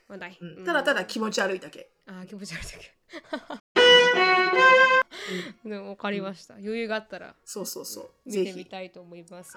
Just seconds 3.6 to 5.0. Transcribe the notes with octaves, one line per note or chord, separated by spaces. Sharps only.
B4
F#4
C5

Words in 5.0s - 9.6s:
でも分かりました、余裕があったらそうそうそう。ぜ見てみひ。たいと思います。